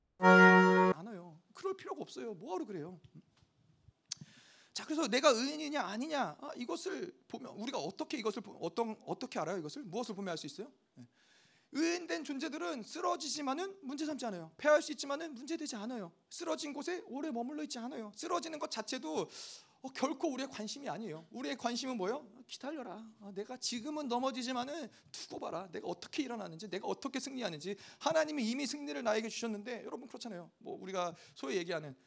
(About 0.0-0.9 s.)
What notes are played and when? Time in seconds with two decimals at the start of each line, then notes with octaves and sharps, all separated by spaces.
0.22 F#3 A#4
0.53 F#3